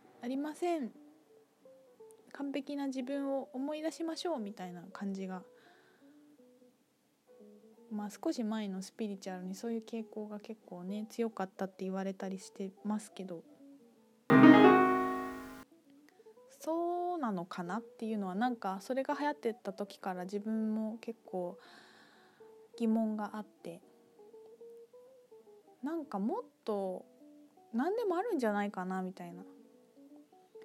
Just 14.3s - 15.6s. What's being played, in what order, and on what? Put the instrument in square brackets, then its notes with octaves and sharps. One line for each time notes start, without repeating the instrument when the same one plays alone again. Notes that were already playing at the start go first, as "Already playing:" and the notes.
Already playing: [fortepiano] C3 D#3 G#3
D#4
G#4
F#4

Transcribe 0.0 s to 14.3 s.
ありません完璧な自分を思い出しましょうみたいな感じがまあ少し前のスピリチュアルにそういう傾向が結構ね強かったって言われたりしてますけど。